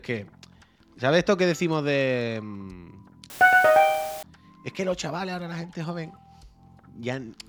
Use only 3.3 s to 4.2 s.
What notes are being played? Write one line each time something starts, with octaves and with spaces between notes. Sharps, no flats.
F#5
F#5
D#5
G5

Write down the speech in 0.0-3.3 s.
que. ¿Sabes esto que decimos de.? mm,